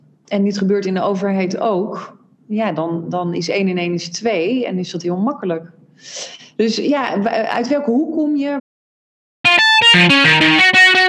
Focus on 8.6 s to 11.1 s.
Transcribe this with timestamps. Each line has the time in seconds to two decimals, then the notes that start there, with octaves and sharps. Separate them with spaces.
9.45 F4
9.59 A5
9.82 A#4
9.94 F3
10.10 C#4
10.24 D#3
10.41 D#3
10.59 F#4
10.74 F#4
10.95 F#4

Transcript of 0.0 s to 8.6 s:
En dit gebeurt in de overheid ook. Ja, dan, dan is 1 en 1 is 2 en is dat heel makkelijk. Dus ja, uit welke hoek kom je?